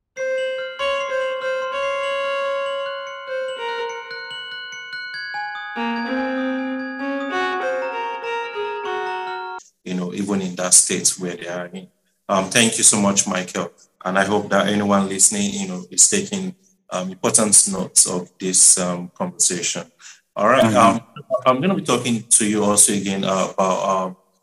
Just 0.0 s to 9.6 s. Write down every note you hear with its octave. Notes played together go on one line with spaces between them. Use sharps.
C5 C7
F#7
F6
C#5 C6
C7
C5
F#7
C5 F6
C6
C#5
C7
F#7
F6
C6
F#7
F#6
C#7
C5 F#6
F#7
A#4
F#6
C#7
F#6
F#7
F#6
C#7
F#6
G#6
G#5
D#6
A#3 G#5
G#6
C4
G#5
D#6
G#5
G#6
C#4 G#5
D#6
F#4
G#5
C5 F6
A#5
A#4
C#6
A#4 A#5
F6
G#4
A#5
F#4 C#6
A#5
F6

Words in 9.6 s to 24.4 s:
you know, even in that state where they are in. Um, thank you so much, Michael. And I hope that anyone listening, you know, is taking um, important notes of this um, conversation. All right. mm-hmm. Um, I'm going to be talking to you also again uh, about, um,